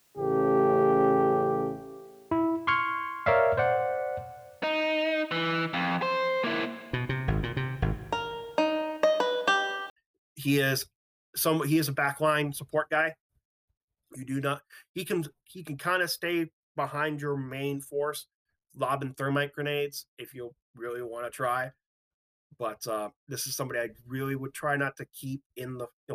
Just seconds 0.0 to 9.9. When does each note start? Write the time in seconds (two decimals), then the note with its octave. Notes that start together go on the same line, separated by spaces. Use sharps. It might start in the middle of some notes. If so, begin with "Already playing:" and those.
0.18 A1 C#3 A3 G4
2.31 E4
2.67 C6 C#6 F6 G#6 C#7
3.26 A#4 C#5 D5 E5 F5
3.57 C5 D5 F#5
4.64 D#4
5.31 E3
5.74 F2
6.02 C5
6.44 A#3 E4
6.93 B2
7.09 C3
7.28 G#1
7.43 A#2
7.57 C3
7.82 G#1
8.12 A#4
8.58 D#4
9.03 D#5
9.20 B4
9.48 G4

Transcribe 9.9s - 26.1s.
He is some he is a backline support guy. You do not he can he can kind of stay behind your main force lobbing thermite grenades if you really want to try. But uh, this is somebody I really would try not to keep in the you